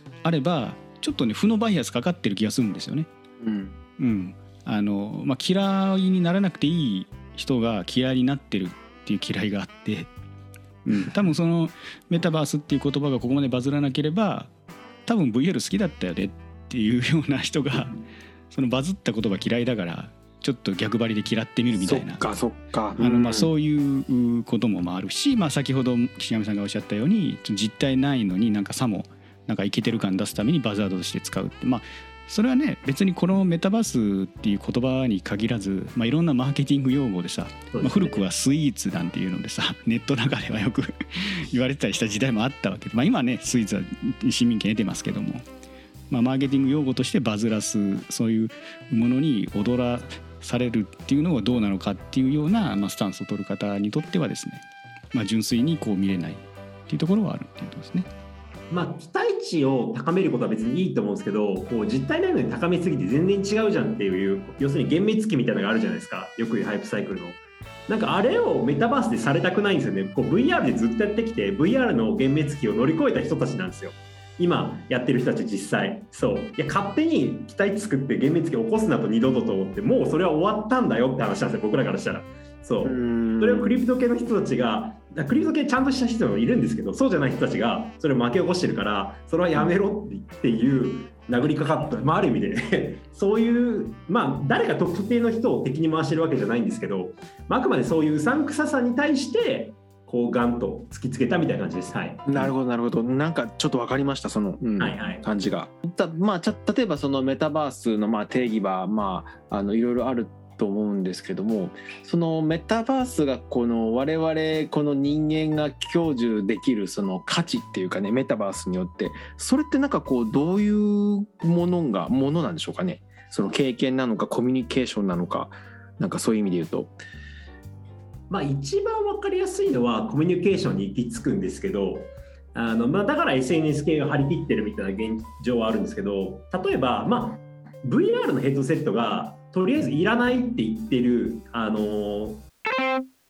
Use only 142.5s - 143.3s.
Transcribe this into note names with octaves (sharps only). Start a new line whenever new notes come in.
A4
C5
C4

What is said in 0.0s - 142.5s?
あればちょっとね負のバイアスかかってる気がするんですよね。うん。うんあのまあ、嫌いにならなくていい人が嫌いになってるっていう嫌いがあって、うん、多分そのメタバースっていう言葉がここまでバズらなければ 多分 VR 好きだったよねっ ていうような人がそのバズった言葉嫌いだからちょっと逆張りで嫌ってみるみたいな。そっかそっか。あのまあうそういうこともまああるし、まあ、先ほど岸上さんがおっしゃったように実態ないのになんかさもなんかイケてる感出すためにバズワードとして使うって。まあそれはね別にこのメタバースっていう言葉に限らず、まあ、いろんなマーケティング用語でさ、ねまあ、古くはスイーツなんていうのでさ ネットの中ではよく言われてたりした時代もあったわけで、まあ、今はねスイーツは市民権得てますけども、まあ、マーケティング用語としてバズらすそういうものに踊らされるっていうのがどうなのかっていうような、まあ、スタンスを取る方にとってはですね、まあ、純粋にこう見れないっていうところはあるっていうことですね。まあ、期待値を高めることは別にいいと思うんですけどこう実態ないのに高めすぎて全然違うじゃんっていう要するに厳密期みたいなのがあるじゃないですかよく言うハイプサイクルの。なんかあれをメタバースでされたくないんですよね。こう VR でずっとやってきて VR の厳密期を乗り越えた人たちなんですよ。今やってる人たち実際そういや勝手に期待値作って厳密期を起こすなと二度とと思ってもうそれは終わったんだよって話なんですよ僕らからしたらそう。うん。それをクリプト系の人たちがクリプト系ちゃんとした人もいるんですけどそうじゃない人たちがそれを巻き起こしてるからそれはやめろっていう殴りかかった、まあ、ある意味で。そういうまあ誰が特定の人を敵に回してるわけじゃないんですけど、まあ、あくまでそういううさんくささに対してこうガンと突きつけたみたいな感じです。はい、なるほどなるほど。なんかちょっとわかりましたその、うんはいはい。感じが。たまあちゃ例えばそのメタバースのまあ定義はまああのいろいろあると思うんですけどもそのメタバースがこの我々この人間が享受できるその価値っていうかねメタバースによってそれってなんかこうどういうものがものなんでしょうかね？その経験なのかコミュニケーションなのかなんかそういう意味で言うと。まあ、一番分かりやすいのはコミュニケーションに行き着くんですけど あの、まあ、だから SNS 系が張り切ってるみたいな現状はあるんですけど例えば、まあ、VR のヘッドセットがとりあえずいらないって言ってるあの